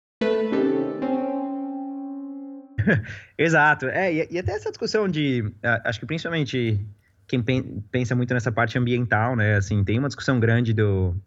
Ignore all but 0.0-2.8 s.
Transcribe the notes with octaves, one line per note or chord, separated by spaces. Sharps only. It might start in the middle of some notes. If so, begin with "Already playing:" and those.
A3 B4
C3 D#3 C4 C#4 G4 A4
C4 C#4